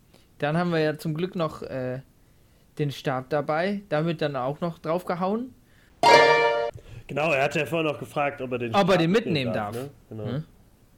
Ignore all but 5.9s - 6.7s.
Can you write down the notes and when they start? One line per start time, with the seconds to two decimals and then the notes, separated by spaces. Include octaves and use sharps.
6.03 F5
6.06 A#5
6.08 C#5
6.11 A#4
6.13 D5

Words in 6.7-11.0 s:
Genau, er hat ja vorher noch gefragt, ob er den, Ob er Stab den mitnehmen darf. darf. Ne? Genau. Hm?